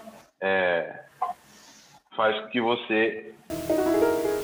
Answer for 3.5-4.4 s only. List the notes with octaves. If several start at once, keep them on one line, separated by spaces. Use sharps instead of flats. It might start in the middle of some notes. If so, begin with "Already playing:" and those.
Already playing: E1 E2 D#3 D#4 E4
D#4
F#4
E4
G#4
A#4
G#4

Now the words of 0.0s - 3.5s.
é, faz com que você